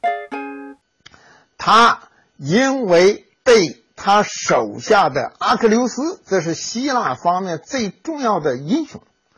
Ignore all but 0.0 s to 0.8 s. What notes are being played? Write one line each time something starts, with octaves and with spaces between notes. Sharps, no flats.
G#4 D5 F5
C#4 G#4 C5 G#5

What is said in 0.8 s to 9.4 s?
他因为被他手下的阿克琉斯，这是希腊方面最重要的英雄，